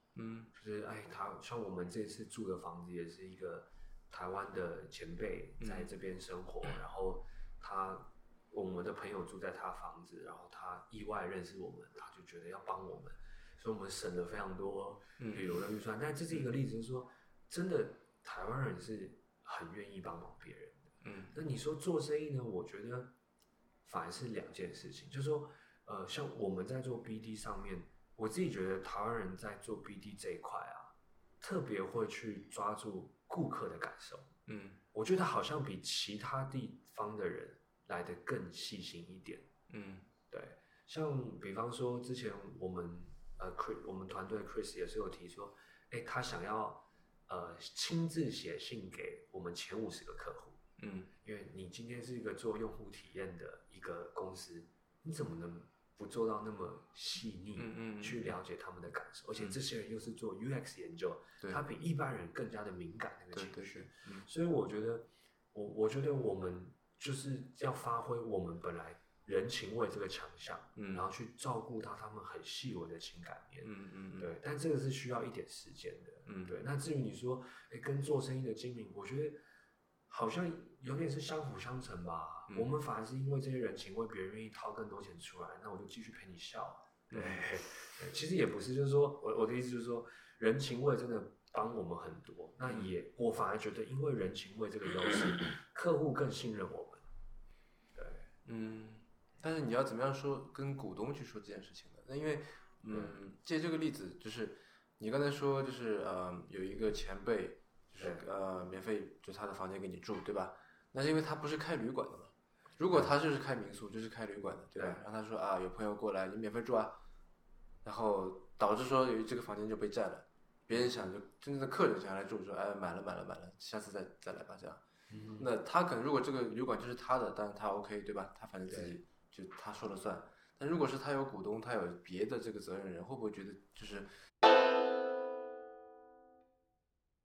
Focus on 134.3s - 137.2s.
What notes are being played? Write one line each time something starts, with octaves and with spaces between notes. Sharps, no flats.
B3 C4 E4 F#4 A4